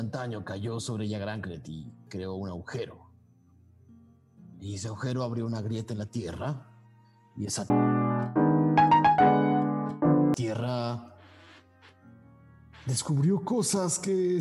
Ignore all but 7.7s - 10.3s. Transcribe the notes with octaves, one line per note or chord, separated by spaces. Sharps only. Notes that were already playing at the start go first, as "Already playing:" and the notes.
Already playing: B2 G#3 D4
D#3 G#3 B3 D4
G#5
A#5
G#5
D3 G#3 B3 D4 F#5
D3 F3 B3 D4